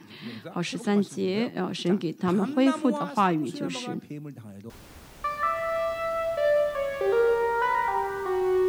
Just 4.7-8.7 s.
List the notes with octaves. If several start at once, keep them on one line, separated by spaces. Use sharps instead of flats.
D5
E5
D5
C#5
G4
A#4
B4
A#4
G4
F#4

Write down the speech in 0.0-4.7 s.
好，十三节，然后神给他们恢复的话语就是：